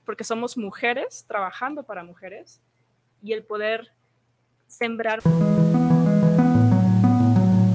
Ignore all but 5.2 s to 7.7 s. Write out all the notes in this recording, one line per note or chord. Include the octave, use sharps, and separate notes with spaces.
E3
G#3
E3
B3
E3
G#3
E3
B3
A2
F#3
A2
B3
A2
F#3
A2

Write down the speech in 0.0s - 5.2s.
porque somos mujeres trabajando para mujeres y el poder sembrar